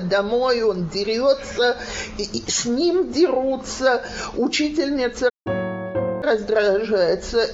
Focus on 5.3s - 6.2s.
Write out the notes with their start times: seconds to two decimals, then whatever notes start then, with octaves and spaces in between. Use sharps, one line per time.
5.46 A2 F#3 A#3 C#5
5.95 A2 F#3 A#3 C5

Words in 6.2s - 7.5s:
раздражается.